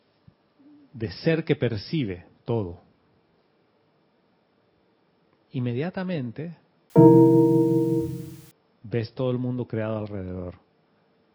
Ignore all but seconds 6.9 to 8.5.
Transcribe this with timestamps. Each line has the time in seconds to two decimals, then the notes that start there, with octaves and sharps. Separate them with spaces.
6.96 C3 D#3 F3 D#4 E4 A#4